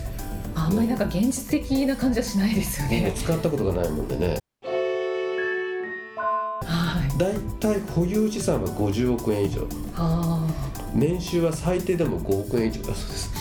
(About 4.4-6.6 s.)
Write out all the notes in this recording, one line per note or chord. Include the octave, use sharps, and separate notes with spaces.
F#4 A4 C5 E5
G#6 A6
A3 A#6
E5 C6 F#6